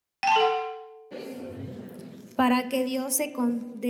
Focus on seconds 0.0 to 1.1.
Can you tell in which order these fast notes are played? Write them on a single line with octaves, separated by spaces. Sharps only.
G5 A5 C6 A4 F#5